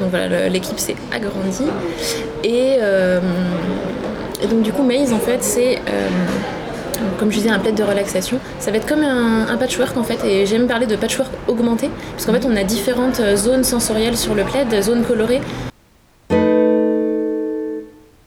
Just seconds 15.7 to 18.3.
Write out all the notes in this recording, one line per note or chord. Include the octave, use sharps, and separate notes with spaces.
A3 D#4 B4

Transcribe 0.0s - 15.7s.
Donc voilà, l'équipe s'est agrandie. Et, et, donc du coup, Maze en fait, c'est comme je disais, un plaid de relaxation. Ça va être comme un, patchwork en fait, et j'aime parler de patchwork augmenté, parce qu'en fait on a différentes zones sensorielles sur le plaid, zones colorées,